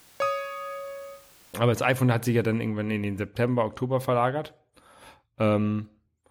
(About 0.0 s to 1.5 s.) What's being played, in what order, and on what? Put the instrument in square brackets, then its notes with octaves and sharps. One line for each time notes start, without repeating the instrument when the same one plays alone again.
[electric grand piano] C#5 D#6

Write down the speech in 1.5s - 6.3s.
Aber das iPhone hat sich ja dann irgendwann in den September, Oktober verlagert. Ähm,